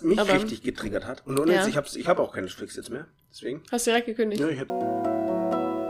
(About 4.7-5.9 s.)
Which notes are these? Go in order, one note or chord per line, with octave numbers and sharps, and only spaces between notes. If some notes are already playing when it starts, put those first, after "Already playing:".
Already playing: F#3 B3 F5
A2
A2 E5
F#3
B3 E5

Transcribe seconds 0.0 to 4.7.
mich Aber- richtig getriggert hat. Und ohne Ja. jetzt, ich habe ich hab auch keine Netflix jetzt mehr. Deswegen. Hast du direkt gekündigt? Ja, ich habe